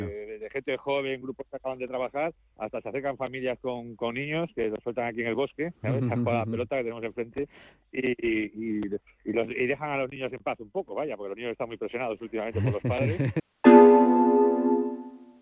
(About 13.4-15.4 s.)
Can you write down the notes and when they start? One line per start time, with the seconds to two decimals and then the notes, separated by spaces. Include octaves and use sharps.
13.64 B3 C4 F4 G#4 D5 A5